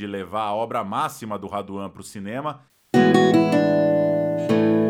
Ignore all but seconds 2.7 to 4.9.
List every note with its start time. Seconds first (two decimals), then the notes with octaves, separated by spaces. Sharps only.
2.94 A2 E3 G#3 B3 F#4
3.14 F#4
3.34 E4
3.52 D4
4.49 A2 E3 A3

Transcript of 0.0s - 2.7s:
levar a obra máxima do Raduan para o cinema